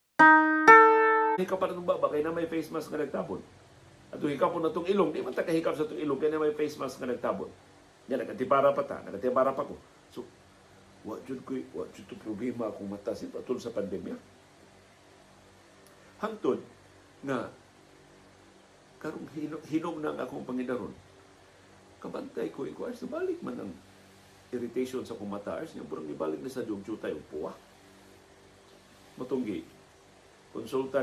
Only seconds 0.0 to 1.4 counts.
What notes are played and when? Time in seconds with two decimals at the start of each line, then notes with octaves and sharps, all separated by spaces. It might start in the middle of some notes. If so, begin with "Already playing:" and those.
0.19 D#4
0.68 A4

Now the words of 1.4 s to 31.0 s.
mahikap pa itong baba, kaya na may face mask nga nagtabon. At hikapon na itong ilong, di man takahikap sa itong ilong, kaya na may face mask nga nagtabon. Yan, nagatibara pa ta, nagatibara pa ko. Wa jud ko wa jud problema akong mata si patul sa pandemya hangtod nga karong hinog, hinog na ang akong panginaron kabantay ko iko sa balik man ang irritation sa akong mata ars burang ibalik na sa jugjutay og puwa matunggi konsulta